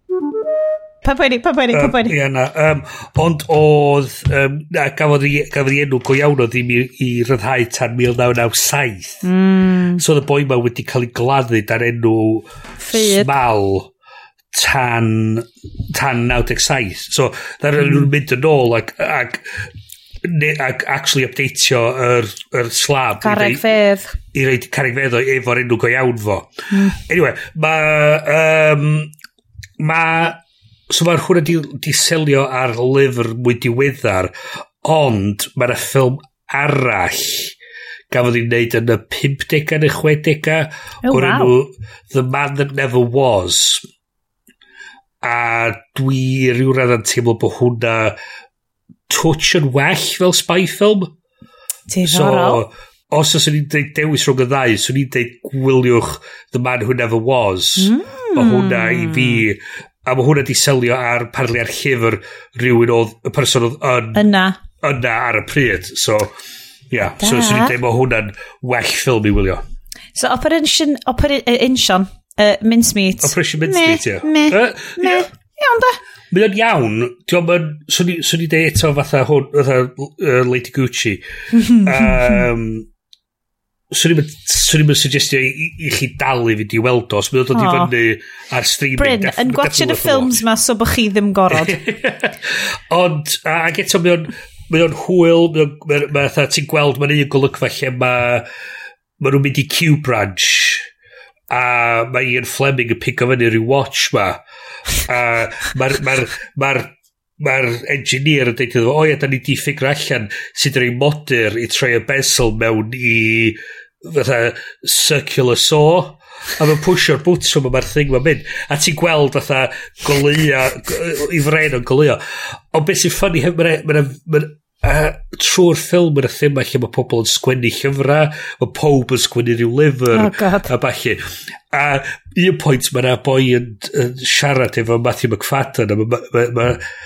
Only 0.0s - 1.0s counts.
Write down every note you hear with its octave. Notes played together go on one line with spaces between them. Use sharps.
F#4
D4
A4
D#5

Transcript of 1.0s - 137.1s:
Pa pwyni, pa pwyni, pa poeni. Ie, na. Um, ond oedd, um, na, gafodd i, gafodd i enw go iawn oedd i, i ryddhau tan 1997. Mm. So oedd y boi ma wedi cael ei gladdu dan enw Ffyd. smal tan, tan 97. So, dda'r mm. nhw'n mynd yn ôl ac, ac ne, ac actually updateio yr, yr slab carreg fedd. i reid carreg fedd efo'r enw go iawn fo. Hmm. Anyway mae um, ma, so mae'r hwnna di, di selio ar lyfr mwy diweddar ond mae ffilm arall gafodd i'n neud yn y 50au neu 60au oh, o'r wow. enw The Man That Never Was. A dwi rhyw radd yn teimlo bod hwnna touch yn well fel spy film. Diddorol. So, os oes ni'n i'n deud dewis rhwng y ddau, swn i'n deud gwyliwch The Man Who Never Was. Mm. Mae hwnna i fi a mae hwnna di selio ar parlu ar llyfr rhywun oedd y person oedd yn... Yna. Yna ar y pryd. So, ia. Yeah. Da. So, swn i'n deud mae hwnna'n well ffilm i wylio. So, Operation... Operation... Uh, mincemeat. Operation Mincemeat, ie. Me. Me. Me. Yeah. Iawn da. Mae o'n iawn, ti'n o'n... Swn i de eto fatha hwn, fatha uh, Lady Gucci. um, swn i'm yn suggestio i, i chi dalu fynd i weld os mae'n dod i fyny ar streaming Bryn, yn gwachod y ffilms ma so bych chi ddim gorod. Ond ac eto mae o'n mae o'n hwyl mae o'n ti'n gweld mae'n un golygfa lle mae mae nhw'n mynd i Q branch a mae Ian Fleming yn pigo fyny rhyw watch ma. A mae'r mae'r mae'r mae'r engineer yn dweud iddo fo o ia da ni di ffigur allan sydd yn ei modur i troi y bezel mewn i fatha circular saw a mae'n pwysio'r bwtwm a mae'r thing mae'n mynd. A ti'n gweld fatha goleuo i fren o'n goleuo. Ond beth sy'n ffynnu mae'n a trwy'r ffilm yn y thema lle mae pobl yn sgwennu llyfrau, mae pob yn sgwennu rhyw lyfr, oh God. a falle. A un pwynt mae yna boi yn, yn, siarad efo Matthew McFadden, a mae ma, ma,